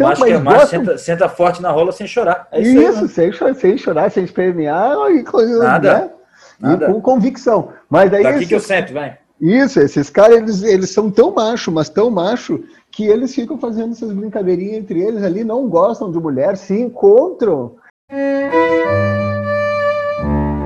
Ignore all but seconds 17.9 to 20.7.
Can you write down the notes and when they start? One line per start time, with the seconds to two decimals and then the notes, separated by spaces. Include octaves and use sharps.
18.13 C#4
18.51 E4 B4
18.85 G#2 D5
19.45 D5
20.20 D2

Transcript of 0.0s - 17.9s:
tão Macho que é macho, gostam- senta, senta forte na rola sem chorar. É isso, isso, aí, né? sem, cho- sem chorar, sem espernear, e coisa, Nada, né? nada. E com convicção. Mas daí Daqui esses- que eu sento, vai. isso, esses caras, eles, eles são tão macho, mas tão macho, que eles ficam fazendo essas brincadeirinhas entre eles ali, não gostam de mulher, se encontram